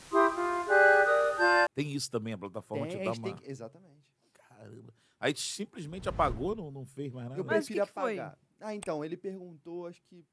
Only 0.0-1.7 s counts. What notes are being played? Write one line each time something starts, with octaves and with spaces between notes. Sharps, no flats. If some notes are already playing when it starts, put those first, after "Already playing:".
E4 G4 C6 D#6
F4
G4 G#4 D5 F#6
A#4 D5 D#6
F4 D5 A5 G6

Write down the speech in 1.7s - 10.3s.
Tem isso também, a plataforma Tem, te a dá uma... tem exatamente. Caramba. Aí simplesmente apagou, não, não fez mais nada. Eu Mas prefiro que que foi? apagar. Ah, então, ele perguntou, acho que.